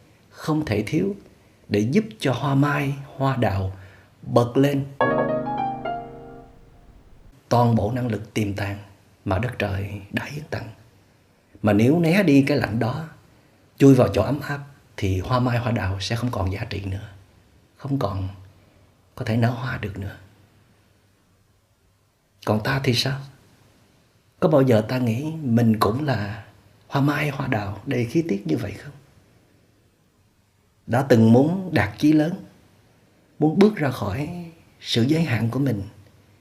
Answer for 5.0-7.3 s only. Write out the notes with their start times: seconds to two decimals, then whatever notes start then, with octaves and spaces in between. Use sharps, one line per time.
5.01 C3 D#3 A#3 C#5
5.10 D#5
5.18 C#5
5.28 D#5
5.46 G#5
5.58 G5
5.85 F5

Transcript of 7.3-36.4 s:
toàn bộ năng lực tiềm tàng mà đất trời đã hiến tặng. Mà nếu né đi cái lạnh đó, chui vào chỗ ấm áp thì hoa mai hoa đào sẽ không còn giá trị nữa. Không còn có thể nở hoa được nữa. Còn ta thì sao? Có bao giờ ta nghĩ mình cũng là hoa mai hoa đào đầy khí tiết như vậy không? Đã từng muốn đạt chí lớn, muốn bước ra khỏi sự giới hạn của mình,